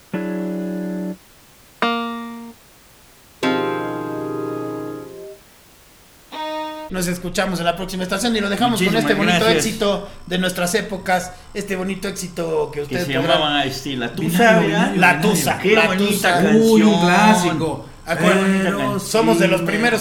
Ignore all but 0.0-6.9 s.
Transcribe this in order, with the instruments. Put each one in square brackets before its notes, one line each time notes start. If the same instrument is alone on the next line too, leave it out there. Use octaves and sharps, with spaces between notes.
[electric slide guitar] F#3 D4 E4 G#4
[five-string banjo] A#3
[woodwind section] B2 C#4 G#4 [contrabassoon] D#3 [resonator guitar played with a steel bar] F3 C4 [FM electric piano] G4 D#5
[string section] D#4